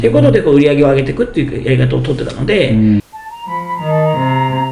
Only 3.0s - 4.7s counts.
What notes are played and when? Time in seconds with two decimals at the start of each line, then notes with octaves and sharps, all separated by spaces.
3.12 A5
3.30 A#5
3.46 F3 B5
3.65 B5
3.77 D#3 A#5
3.90 A5
4.04 A#5
4.16 C3